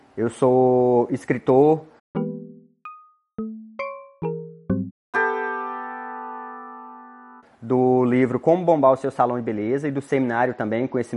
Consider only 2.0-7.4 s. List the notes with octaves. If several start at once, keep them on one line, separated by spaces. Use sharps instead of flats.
E3 G#3 A#3 B3 G4 B4
D#6
A3
C#5 C6 C#6 D7
E3 G#4 A#4
G#2 F#3 G3 C4
B3 G4 A4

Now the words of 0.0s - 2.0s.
Eu sou escritor